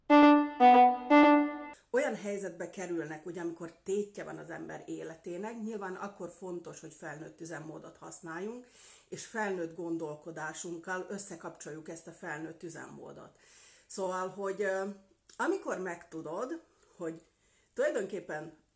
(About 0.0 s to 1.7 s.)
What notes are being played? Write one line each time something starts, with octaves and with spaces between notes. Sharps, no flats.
D4
B3
D4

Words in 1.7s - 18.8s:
olyan helyzetbe kerülnek, ugye amikor tétje van az ember életének, nyilván akkor fontos, hogy felnőtt üzemmódot használjunk, és felnőtt gondolkodásunkkal összekapcsoljuk ezt a felnőtt üzemmódot. Szóval, hogy amikor megtudod, hogy tulajdonképpen